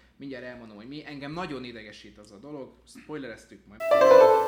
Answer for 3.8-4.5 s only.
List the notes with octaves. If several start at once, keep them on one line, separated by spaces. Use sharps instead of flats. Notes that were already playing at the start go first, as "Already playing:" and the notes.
Already playing: E5
D5
C5
B4
A4